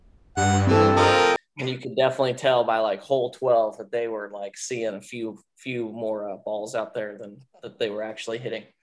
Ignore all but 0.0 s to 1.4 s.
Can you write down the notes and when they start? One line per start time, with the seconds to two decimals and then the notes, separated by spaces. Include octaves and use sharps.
0.37 G2 F#5
0.67 E3 C4 A4
0.96 F3 A#4 D#5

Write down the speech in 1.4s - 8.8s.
and you could definitely tell by like hole twelve that they were like seeing a few few more uh, balls out there than that they were actually hitting.